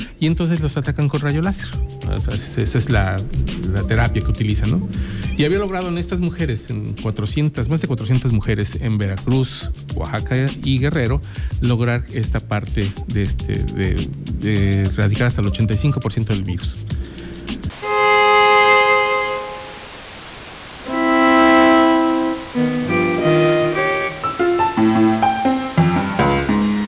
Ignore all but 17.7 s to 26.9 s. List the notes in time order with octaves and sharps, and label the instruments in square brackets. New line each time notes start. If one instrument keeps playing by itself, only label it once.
[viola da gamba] G#4 C5
[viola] C4 E4
[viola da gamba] D#3 B3
G2 F3 G4
D#3 F4 D#5
G4 C#5
[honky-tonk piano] E6
F4
A5
A2
A2
G5
C4
F2
G2
C#2
G#2